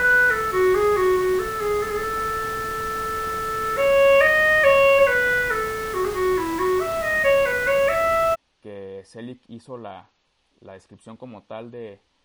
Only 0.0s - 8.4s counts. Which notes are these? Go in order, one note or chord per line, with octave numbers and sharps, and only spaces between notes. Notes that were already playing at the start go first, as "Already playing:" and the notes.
Already playing: B4
A4
F#4
G#4
F#4
F#4
A4
G#4
A4
G#4
A4
C#5
D#5
C#5
C#5
B4
A4
F#4
G#4
F#4
E4
F#4
E5
D#5
C#5
B4
C#5
E5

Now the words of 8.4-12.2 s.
que Selig hizo la, la descripción como tal de,